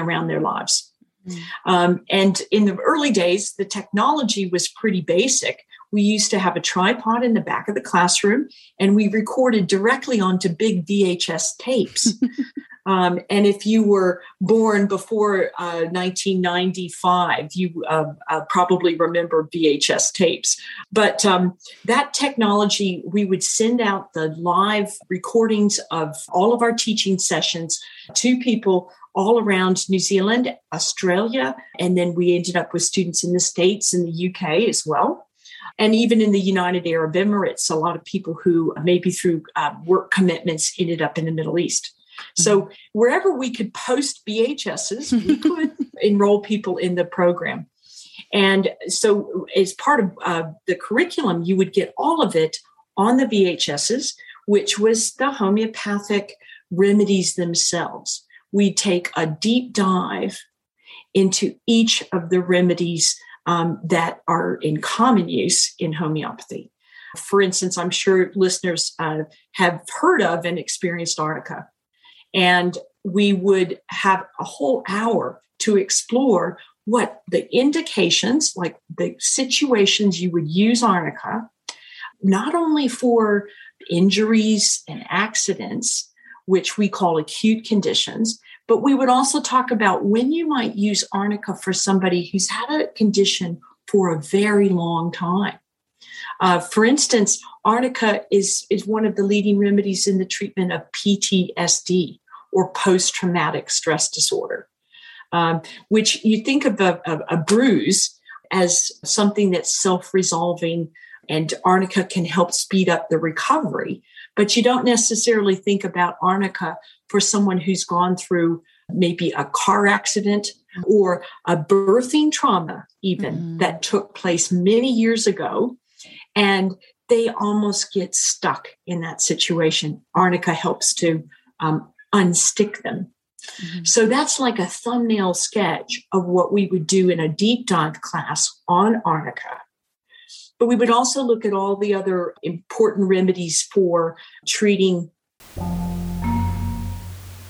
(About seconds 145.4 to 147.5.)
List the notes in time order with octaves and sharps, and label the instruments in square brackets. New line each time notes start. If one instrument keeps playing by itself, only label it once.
[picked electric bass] F1 F3
[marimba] F#2 A#3